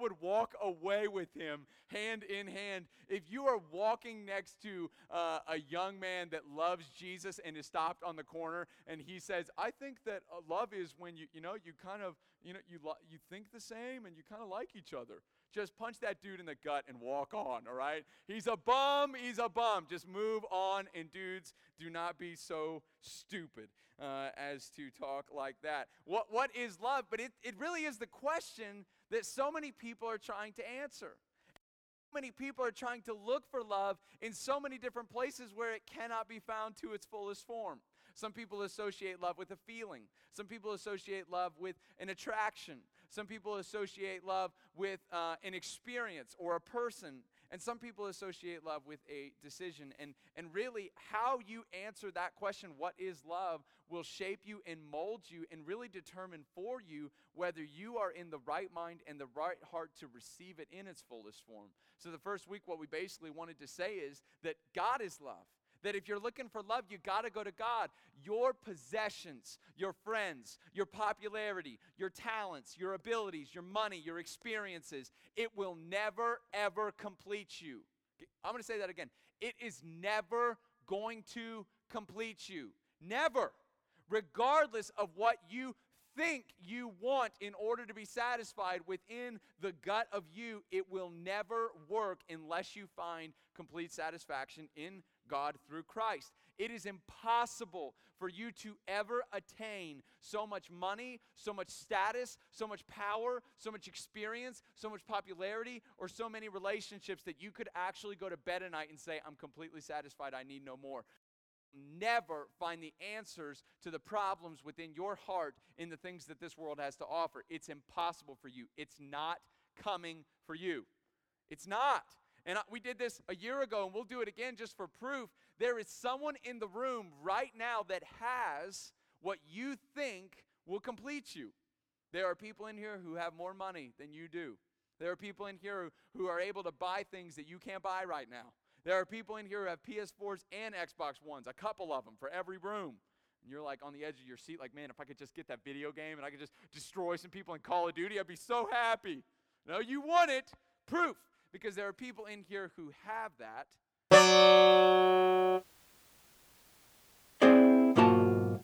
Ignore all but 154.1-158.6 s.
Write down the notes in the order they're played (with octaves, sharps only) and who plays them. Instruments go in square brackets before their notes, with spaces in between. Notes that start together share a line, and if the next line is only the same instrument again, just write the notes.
[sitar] F#3 D5
[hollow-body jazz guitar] C4 E4 G#4 C5 D5
B1 G#2 A#3 F4 F#4 A5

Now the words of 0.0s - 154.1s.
would walk away with him hand in hand. If you are walking next to uh, a young man that loves Jesus and is stopped on the corner, and he says, "I think that uh, love is when you you know you kind of you know you lo- you think the same and you kind of like each other." Just punch that dude in the gut and walk on, all right? He's a bum, he's a bum. Just move on. And dudes, do not be so stupid uh, as to talk like that. What, what is love? But it, it really is the question that so many people are trying to answer many people are trying to look for love in so many different places where it cannot be found to its fullest form. Some people associate love with a feeling. Some people associate love with an attraction. Some people associate love with uh, an experience or a person. And some people associate love with a decision. And, and really, how you answer that question, what is love, will shape you and mold you and really determine for you whether you are in the right mind and the right heart to receive it in its fullest form. So, the first week, what we basically wanted to say is that God is love. That if you're looking for love, you got to go to God. Your possessions, your friends, your popularity, your talents, your abilities, your money, your experiences, it will never, ever complete you. I'm going to say that again. It is never going to complete you. Never. Regardless of what you think you want in order to be satisfied within the gut of you, it will never work unless you find complete satisfaction in God through Christ. It is impossible for you to ever attain so much money, so much status, so much power, so much experience, so much popularity, or so many relationships that you could actually go to bed at night and say, I'm completely satisfied, I need no more. Never find the answers to the problems within your heart in the things that this world has to offer. It's impossible for you. It's not coming for you. It's not. And we did this a year ago, and we'll do it again just for proof. There is someone in the room right now that has what you think will complete you. There are people in here who have more money than you do. There are people in here who are able to buy things that you can't buy right now. There are people in here who have PS4s and Xbox Ones, a couple of them for every room. And you're like on the edge of your seat, like, man, if I could just get that video game and I could just destroy some people in Call of Duty, I'd be so happy. No, you want it. Proof because there are people in here who have that